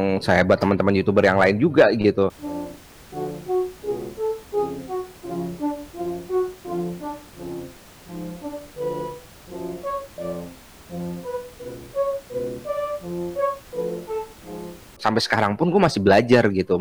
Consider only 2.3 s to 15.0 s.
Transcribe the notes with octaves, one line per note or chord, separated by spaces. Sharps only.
F2 F3 D4
D2 D3 F3 F#4
F#4
C#2 B2 G#4
A4
F2 C#3 F3 G#4
F#4
F#2 C#3 F3 F4
D4
F#2 F3 F4
F#4
F2 D3 F3 F4
D4
F2 C#3 F3
G#2 F3
D4
D2 D3 F3 B4
F#2 F3
C#5
F2 F3 D5
F2 F3
B4
C#2 B2 B4
C#5
C#2 B2 B4
D5
F2 F3
C#5
D2 D3 F3 B4
A4
G#2 F3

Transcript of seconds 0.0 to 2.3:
sehebat teman-teman youtuber yang lain juga gitu.